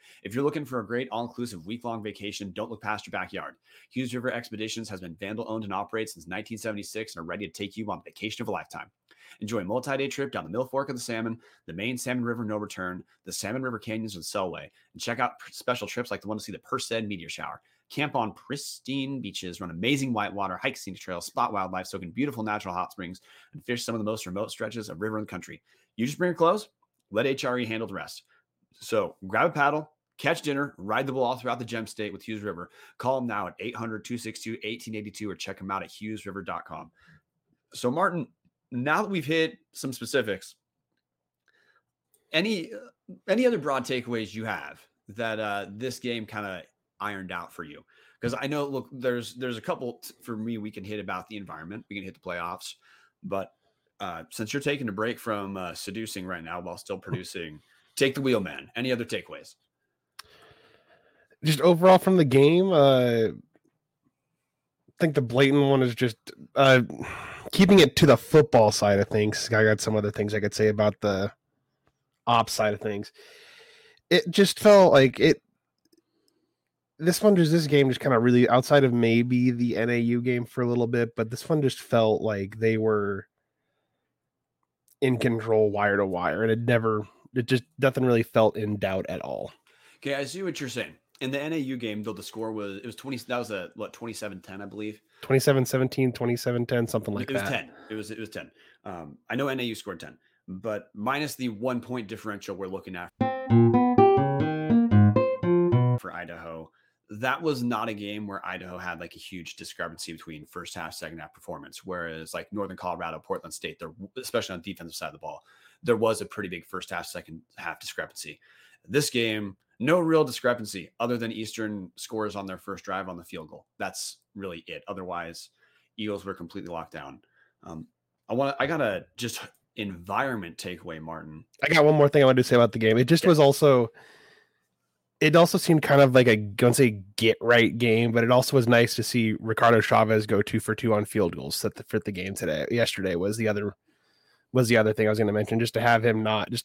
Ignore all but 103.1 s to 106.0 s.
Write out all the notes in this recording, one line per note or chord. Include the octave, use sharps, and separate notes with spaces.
C4
A#2
B3
G4
C#3
D#3
A#3
G#2
C5
F3
B2